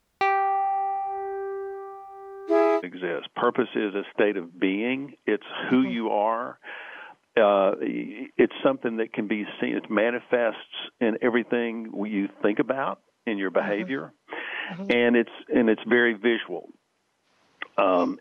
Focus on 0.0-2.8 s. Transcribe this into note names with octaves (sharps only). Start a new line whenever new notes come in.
G4
E4 G#4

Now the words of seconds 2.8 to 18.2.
exist. Purpose is a state of being. It's who mm-hmm. you are. Uh, it's something that can be seen. It manifests in everything you think about in your mm-hmm. behavior, mm-hmm. and it's and it's very visual. Um,